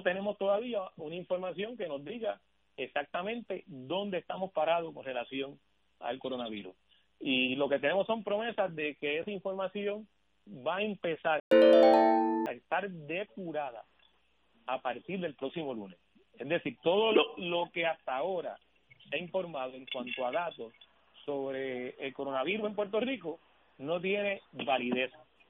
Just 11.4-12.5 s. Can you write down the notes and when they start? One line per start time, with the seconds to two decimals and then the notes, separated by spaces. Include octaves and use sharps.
11.51 A#3 E4 A4 C5
11.62 D5
11.73 E5
11.83 G5
11.94 A5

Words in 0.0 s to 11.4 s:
tenemos todavía una información que nos diga exactamente dónde estamos parados con relación al coronavirus. Y lo que tenemos son promesas de que esa información va a empezar